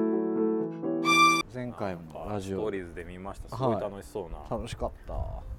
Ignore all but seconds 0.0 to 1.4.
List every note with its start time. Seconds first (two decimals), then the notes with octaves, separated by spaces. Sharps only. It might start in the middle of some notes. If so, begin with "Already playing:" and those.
Already playing: F#3 A3 E4 A4
0.13 F#3
0.36 A3 E4 A4
0.60 E3
0.83 B3 E4 G4 C#5
1.05 E3 D6